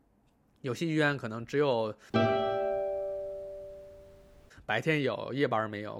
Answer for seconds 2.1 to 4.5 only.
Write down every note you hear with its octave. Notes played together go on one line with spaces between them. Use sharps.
G4 D5 E5